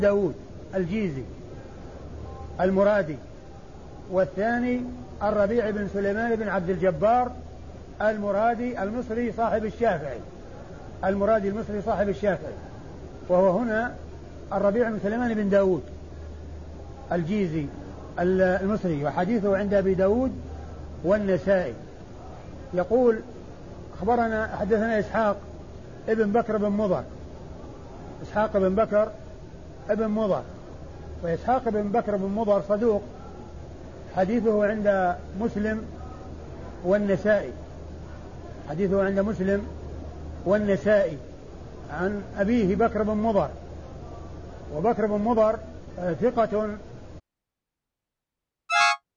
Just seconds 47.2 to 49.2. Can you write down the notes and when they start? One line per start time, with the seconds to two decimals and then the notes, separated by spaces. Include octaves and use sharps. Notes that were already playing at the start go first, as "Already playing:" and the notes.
48.70 E6
48.72 F5
48.75 G#5
48.78 D#6
48.80 C#6